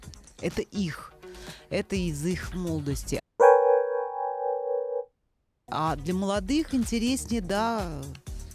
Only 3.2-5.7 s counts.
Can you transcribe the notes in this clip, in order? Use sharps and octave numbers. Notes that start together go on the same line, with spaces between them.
A#4 B4 C#5 G5 G#5